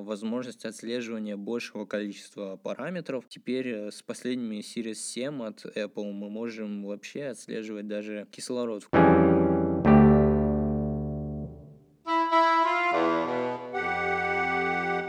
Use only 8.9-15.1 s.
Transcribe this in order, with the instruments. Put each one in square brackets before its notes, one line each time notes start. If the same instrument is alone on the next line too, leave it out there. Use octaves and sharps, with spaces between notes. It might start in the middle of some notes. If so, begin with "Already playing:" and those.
[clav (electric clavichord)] F2 E3 G3 C#4 G#4
D2 A3 G4
[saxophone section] E4
E4
F4
E2
B2
[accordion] F2 G4 F#5